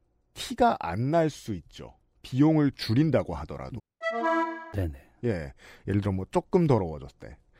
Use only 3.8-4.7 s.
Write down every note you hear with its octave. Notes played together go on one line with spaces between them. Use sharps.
E5
A#3
E4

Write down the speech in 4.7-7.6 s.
네네. 예. 예를 들어 뭐 조금 더러워졌을 때.